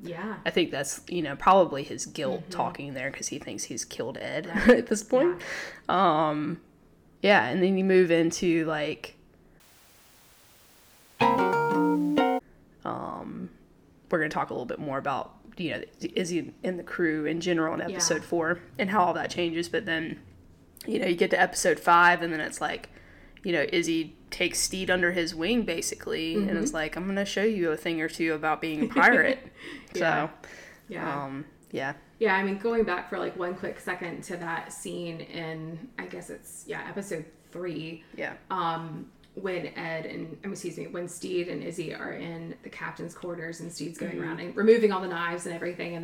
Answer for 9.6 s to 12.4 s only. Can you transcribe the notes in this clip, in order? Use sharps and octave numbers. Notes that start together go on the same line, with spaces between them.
C#2 A#3 C4 G#5 A#5 B5
F#3 C4 F#4 G4 A#4
D2 A#4
F3 F#3 D4
C4 A#4 F#5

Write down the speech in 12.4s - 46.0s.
um, we're gonna talk a little bit more about you know Izzy and the crew in general in episode Yeah. four and how all that changes. But then, you know, you get to episode five, and then it's like, you know, Izzy takes Stede under his wing basically, and it's like, I'm gonna show you a thing or two about being a pirate. Yeah. So, Yeah. um, yeah, Yeah, I mean, going back for like one quick second to that scene in, I guess it's, yeah, episode three. yeah, um, when Ed and I mean, excuse me, when Stede and Izzy are in the captain's quarters and Stede's going around and removing all the knives and everything, and